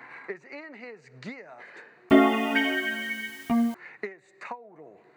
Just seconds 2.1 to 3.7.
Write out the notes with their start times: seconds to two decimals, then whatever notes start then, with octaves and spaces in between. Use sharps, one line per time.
2.11 A3 C#4 F#4 D#5 F5
2.55 G6 A#6 C#7 F#7 G7
3.50 A#3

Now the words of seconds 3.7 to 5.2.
is total